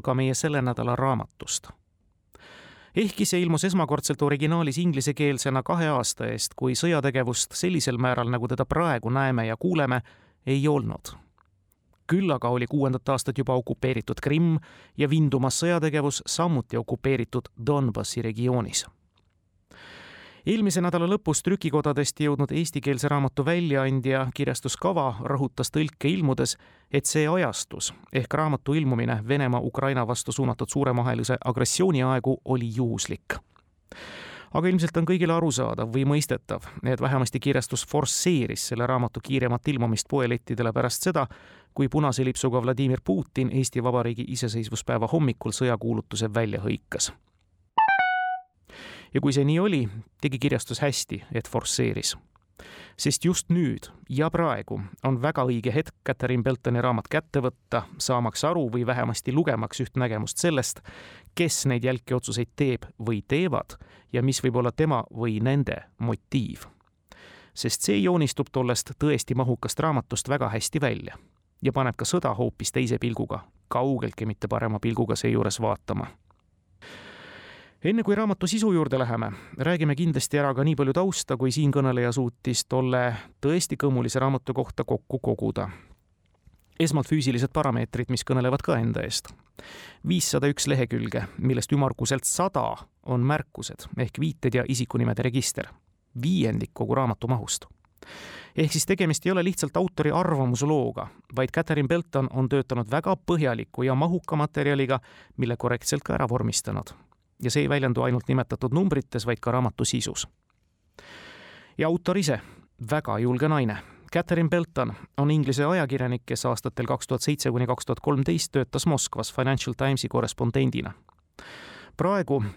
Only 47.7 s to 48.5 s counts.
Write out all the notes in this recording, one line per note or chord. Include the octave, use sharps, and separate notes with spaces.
A5
G5
F#5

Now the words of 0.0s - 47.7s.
ka meie selle nädala raamatust ehkki see ilmus esmakordselt originaalis inglisekeelsena kahe aasta eest, kui sõjategevust sellisel määral, nagu teda praegu näeme ja kuuleme, ei olnud. küll aga oli kuuendat aastat juba okupeeritud Krimm ja vindumas sõjategevus samuti okupeeritud Donbassi regioonis eelmise nädala lõpus trükikodadest jõudnud eestikeelse raamatu väljaandja kirjastus Kava rõhutas tõlke ilmudes, et see ajastus ehk raamatu ilmumine Venemaa Ukraina vastu suunatud suuremahelise agressiooni aegu oli juhuslik. Aga ilmselt on kõigile arusaadav või mõistetav, et vähemasti kirjastus forsseeris selle raamatu kiiremat ilmumist poelettidele pärast seda, kui punase lipsuga Vladimir Putin Eesti Vabariigi iseseisvuspäeva hommikul sõjakuulutuse välja hõikas